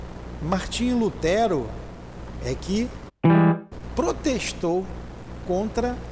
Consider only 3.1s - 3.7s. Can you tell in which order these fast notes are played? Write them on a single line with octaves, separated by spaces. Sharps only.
E3 G3 G#3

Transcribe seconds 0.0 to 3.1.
Martinho Lutero é que